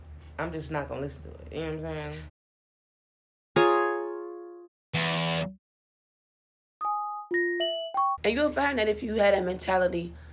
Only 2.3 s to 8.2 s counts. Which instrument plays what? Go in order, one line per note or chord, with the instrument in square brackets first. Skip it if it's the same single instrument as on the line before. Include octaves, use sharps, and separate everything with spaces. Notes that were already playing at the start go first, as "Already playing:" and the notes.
[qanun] F4 G#4 C#5 A#5
[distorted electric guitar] E2
[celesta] G#5 D#6
F4 A#6
E5 F#7
G5 C#6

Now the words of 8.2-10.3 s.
And you'll find that if you had that mentality